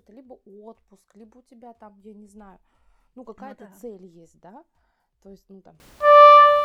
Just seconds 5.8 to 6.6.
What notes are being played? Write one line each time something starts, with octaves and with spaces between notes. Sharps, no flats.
D5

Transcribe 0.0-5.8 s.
это либо отпуск, либо у тебя там, я не знаю, ну какая-то ну, да. цель есть, да, то есть, ну там